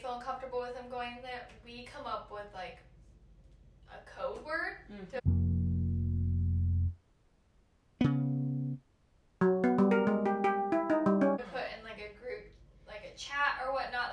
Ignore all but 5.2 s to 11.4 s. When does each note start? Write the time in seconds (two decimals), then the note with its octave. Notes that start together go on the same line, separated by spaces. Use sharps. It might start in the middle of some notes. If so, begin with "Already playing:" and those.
5.26 F1 F2 F3 A#3
8.01 C#3 B3
9.41 F#3
9.64 B3
9.78 G3
9.91 A#4
10.07 G#3
10.26 G4
10.44 G4
10.72 E4
10.90 D#4
11.06 G3
11.21 C#4